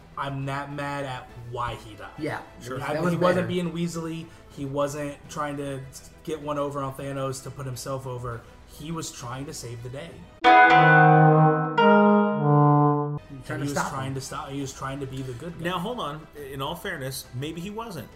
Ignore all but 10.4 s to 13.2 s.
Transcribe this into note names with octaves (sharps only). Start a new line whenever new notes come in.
B3 E4 F4 G#4
D#3 B3 C4
G#3 A#4
D3